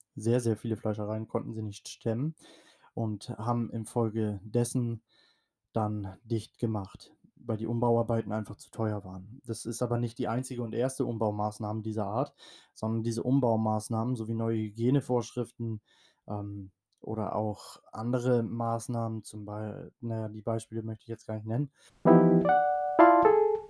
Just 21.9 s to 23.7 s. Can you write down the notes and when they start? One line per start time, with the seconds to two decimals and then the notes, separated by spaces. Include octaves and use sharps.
22.05 E3 F3 B3 D#4 E4 G4
22.45 D5 F#5
22.99 E4 F4 D5 F5 A5 C6
23.25 G#4 A4